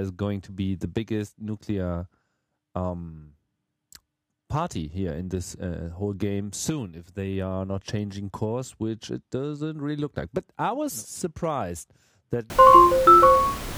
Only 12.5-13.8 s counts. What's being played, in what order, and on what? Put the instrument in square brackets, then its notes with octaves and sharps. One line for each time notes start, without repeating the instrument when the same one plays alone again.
[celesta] C5 C6
C#6
F4 C6
C5
F4 E6
C5 C#6